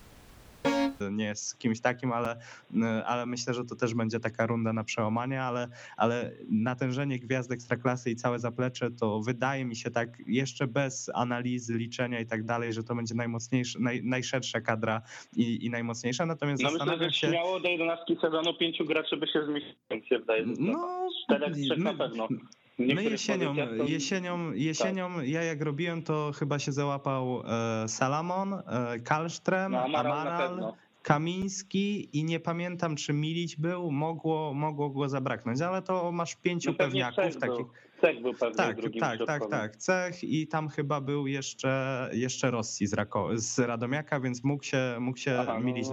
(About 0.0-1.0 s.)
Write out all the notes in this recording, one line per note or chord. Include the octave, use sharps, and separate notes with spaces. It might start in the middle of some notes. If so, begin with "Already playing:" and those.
A#3 C#4